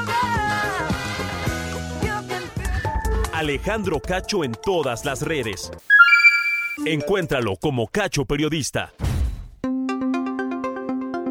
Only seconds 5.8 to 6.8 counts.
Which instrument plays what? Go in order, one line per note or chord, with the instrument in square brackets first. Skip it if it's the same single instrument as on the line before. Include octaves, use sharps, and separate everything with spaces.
[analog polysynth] G#6
F6
D7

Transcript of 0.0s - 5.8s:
Alejandro Cacho en todas las redes.